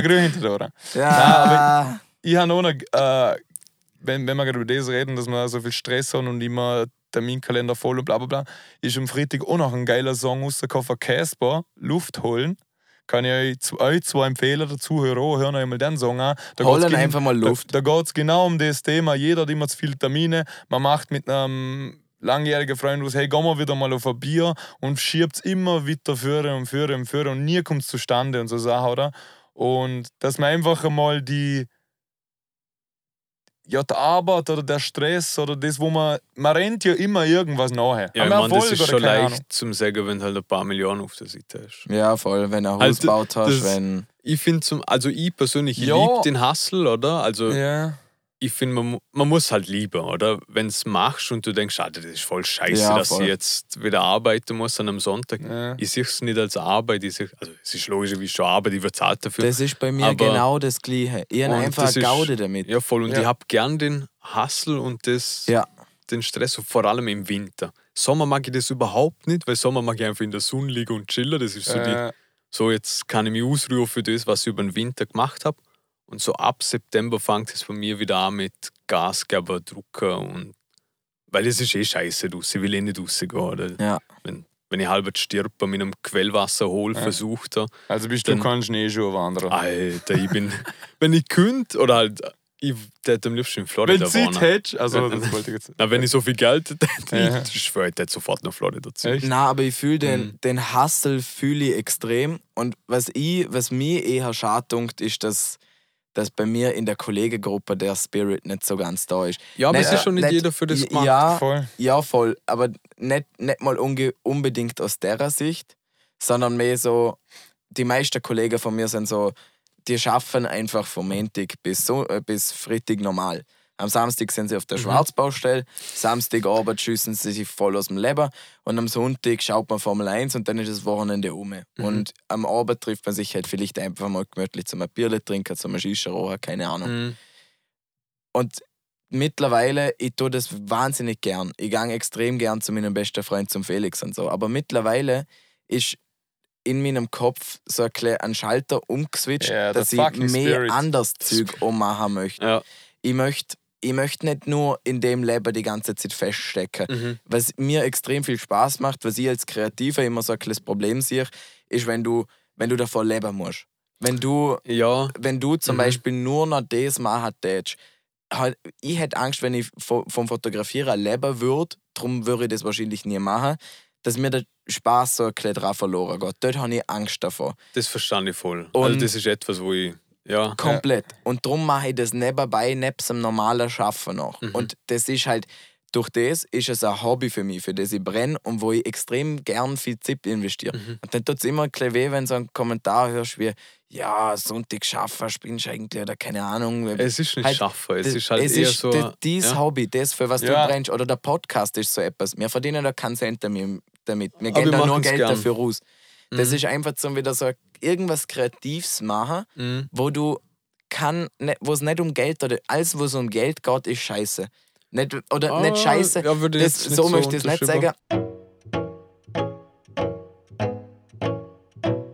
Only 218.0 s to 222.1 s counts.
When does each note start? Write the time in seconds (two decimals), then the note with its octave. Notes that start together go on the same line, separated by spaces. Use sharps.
218.11 F#2 F#3 E4
218.74 F#2 E3 C#4
219.35 E3 C#4 G#4
219.97 F#2 E3 C#4
220.60 G#2 G#3 B3
221.22 F#2 E3 C#4
221.84 B2 F#3 E4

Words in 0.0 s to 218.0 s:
grün hinter wenn, wenn wir gerade über das reden, dass wir so viel Stress haben und immer Terminkalender voll und bla bla bla, ist am Freitag auch noch ein geiler Song rausgekommen von Casper, Luft holen. Kann ich euch, zu- euch zwei empfehlen, der Zuhörer hören euch mal den Song an. Da Holen einfach mal Luft. Da, da geht es genau um das Thema. Jeder hat immer zu viele Termine. Man macht mit einem langjährigen Freund aus, hey, gehen wir wieder mal auf ein Bier und schiebt es immer weiter führen und führen und führen und nie kommt es zustande und so Sachen, oder? Und dass man einfach einmal die, ja, die Arbeit oder der Stress oder das, wo man, man rennt ja immer irgendwas nachher. Ja, Am ich meine, das ist schon leicht Ahnung. zum sagen, wenn du halt ein paar Millionen auf der Seite hast. ja, voll, wenn du ein Haus Also, gebaut hast, wenn. Ich finde zum, also ich persönlich, ich Ja. liebe den Hustle, oder? Also Ja, ich finde, man, man muss halt lieben, oder? Wenn es machst und du denkst, ah, das ist voll scheiße, Ja, dass voll. ich jetzt wieder arbeiten muss an einem Sonntag. ja. Ich sehe es nicht als Arbeit. Ich seh, also es ist logisch, wie schon Arbeit, ich werde zahlt dafür. Das ist bei mir Aber- genau das Gleiche. Ich habe einfach das eine Gaude damit. ja, voll. Und Ja. ich habe gern den Hustle und das, Ja. den Stress, und vor allem im Winter. Sommer mag ich das überhaupt nicht, weil Sommer mag ich einfach in der Sonne liegen und chillen. Das ist so die so jetzt kann ich mich ausruhen für das, was ich über den Winter gemacht habe. Und so ab September fängt es bei mir wieder an mit Gasgeber, Drucker und weil es ist eh scheiße draussen, ich will eh nicht rausgehen. Oder? Ja. Wenn, wenn ich halb stirb mit einem Quellwasser hol, Ja. versucht er. also bist du Dann- kein Schneeschuh wandern. Alter, ich bin, wenn ich könnte, oder halt, ich hätte am liebsten in Florida Wenn du Zeit wohnen. hättest, also Ja. das wollte ich jetzt. Na, wenn ich so viel Geld hätte, Ja. ich schwöre, ich hätte sofort nach Florida ziehen. Echt? Na, aber ich fühle den, Mhm. den Hustle fühle ich extrem. Und was ich, was mir eher schade ist, dass, dass bei mir in der Kollegengruppe der Spirit nicht so ganz da ist. Ja, aber Nicht- es ist schon nicht, nicht- jeder für das gemacht. Ja, Voll. ja, voll. Aber nicht, nicht mal unbedingt aus der Sicht, sondern mehr so, die meisten Kollegen von mir sind so, die schaffen einfach vom Montag bis, so, äh, bis Freitag normal. Am Samstag sind sie auf der Mhm. Schwarzbaustelle, Samstagabend schiessen sie sich voll aus dem Leben und am Sonntag schaut man Formel 1 und dann ist das Wochenende um. Mhm. Und am Abend trifft man sich halt vielleicht einfach mal gemütlich zum Bierle trinken, zum Shisha rauchen, keine Ahnung. Mhm. Und mittlerweile, ich tue das wahnsinnig gern. Ich gehe extrem gern zu meinem besten Freund, zum Felix und so. Aber mittlerweile ist in meinem Kopf so ein, Schalter umgeswitcht, Ja, dass ich mehr Spirit. anders Zeug ummachen möchte. Ja. Ich möchte ich möchte nicht nur in dem Leben die ganze Zeit feststecken. Mhm. Was mir extrem viel Spaß macht, was ich als Kreativer immer so ein kleines Problem sehe, ist, wenn du, wenn du davon leben musst. Wenn du ja, wenn du zum Mhm. Beispiel nur noch das machen tätst, halt, ich hätte Angst, wenn ich vo- vom Fotografieren leben würde, darum würde ich das wahrscheinlich nie machen, dass mir der Spaß so ein bisschen verloren geht. Dort habe ich Angst davor. das verstand ich voll. Und- also das ist etwas, wo ich. Ja. Komplett. Und darum mache ich das nebenbei, nebst dem normalen Schaffen noch. Mhm. Und das ist halt, durch das ist es ein Hobby für mich, für das ich brenne und wo ich extrem gern viel Zeit investiere. Mhm. Und dann tut es immer ein weh, wenn du so einen Kommentar hörst wie, ja, Sonntag schaffen, spinnst du eigentlich oder keine Ahnung. Es ist nicht Halt, schaffen, es ist halt es eher ist so. dieses ja. Hobby, das, für was Ja. du brennst. Oder der Podcast ist so etwas. Wir verdienen da keinen Cent damit. Wir geben da nur Geld gern. dafür raus. Das Mhm. ist einfach so wieder so irgendwas Kreatives machen, Mhm. wo du kann, ne- wo es nicht um Geld oder alles, wo es um Geld geht, ist scheiße. Nicht, oder Ah, nicht scheiße, ja, würde das, so, so möchte ich es nicht sagen,